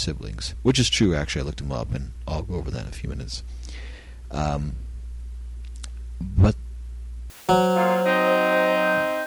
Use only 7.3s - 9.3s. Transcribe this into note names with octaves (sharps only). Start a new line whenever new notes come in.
F#3 C5
A#2 F4
C4 D#4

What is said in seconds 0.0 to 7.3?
siblings. Which is true, actually. I looked him up, and I'll go over that in a few minutes. Um, but